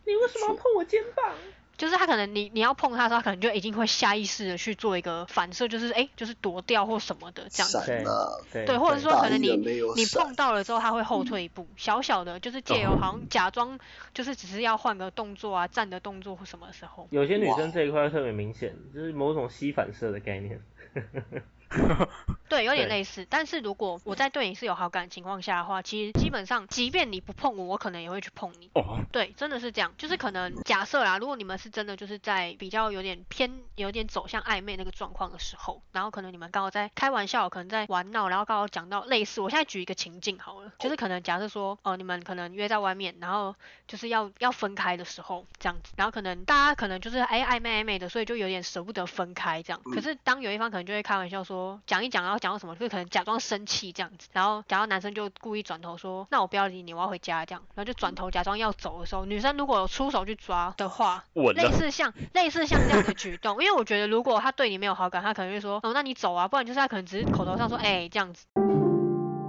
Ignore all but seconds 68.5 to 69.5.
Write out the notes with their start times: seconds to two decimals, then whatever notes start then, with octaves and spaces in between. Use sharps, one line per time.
68.56 G#3 G4
68.69 D3 G4
68.81 F4
68.90 F3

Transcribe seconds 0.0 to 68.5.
你为什么要碰我肩膀？就是他可能你你要碰他的时候，他可能就已经会下意识的去做一个反射，就是哎，就是躲掉或什么的这样子。对，或者说可能你你碰到了之后，他会后退一步，小小的，就是借由好像假装就是只是要换个动作啊，站的动作或什么时候。有些女生这一块特别明显，就是某种吸反射的概念。对，有点类似。但是如果我在对你是有好感情况下的话，其实基本上，即便你不碰我，我可能也会去碰你。哦。对，真的是这样。就是可能假设啦，如果你们是真的就是在比较有点偏、有点走向暧昧那个状况的时候，然后可能你们刚好在开玩笑，可能在玩闹，然后刚好讲到类似，我现在举一个情境好了，就是可能假设说，哦，你们可能约在外面，然后就是要要分开的时候这样子，然后可能大家可能就是哎暧昧暧昧的，所以就有点舍不得分开这样。可是当有一方可能就会开玩笑说。说讲一讲，然后讲到什么，就可能假装生气这样子，然后假如男生就故意转头说，那我不要理你，我要回家。这样，然后就转头假装要走的时候，女生如果有出手去抓。的话，类似像类似像这样的举动，因为我觉得如果他对你没有好感，他可能会说，哦，那你走啊，不然就是他可能只是口头上说，哎，这样子。